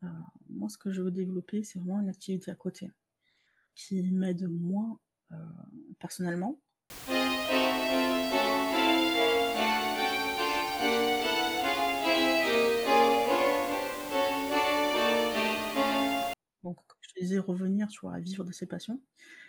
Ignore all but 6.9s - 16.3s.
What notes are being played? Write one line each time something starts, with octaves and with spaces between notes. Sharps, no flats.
C4 F4 G#4 D#5
C4 D#4 F#4 A4 E5
C4 F4 A4
A3 C#4 F#4 A4
C4 E4 A4 F5
A#3 C#4 E4
A3 D4 F#4 A4 F#5
C#4 F#4 A4 G5
D4 F4 A4 G5
A#3 D4 G4 F#5
B3 E4 A4 F#5
C#4 F4 G#4 F5
C4 E4 G#4 E5
A#3 D#4 G4 D#5
A#3 C#4 F4 G#4 D5
B3 D4 F4 C#5
D4 C5
G4
C#4 F#4 A4 C#5
D4 F#4 A4 D5
A#3 D#4 F#4 A4
A3 D4 G4 D#5
A3 C#4 F4 G#4 F5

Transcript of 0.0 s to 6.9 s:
Euh, moi, ce que je veux développer, c'est vraiment une activité à côté qui m'aide moi euh, personnellement